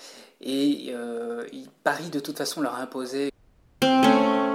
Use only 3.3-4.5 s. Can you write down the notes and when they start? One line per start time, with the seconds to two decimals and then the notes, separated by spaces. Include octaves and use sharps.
3.82 C4
4.03 A3 C#4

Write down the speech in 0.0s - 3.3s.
Et euh, Paris, de toute façon, leur a imposé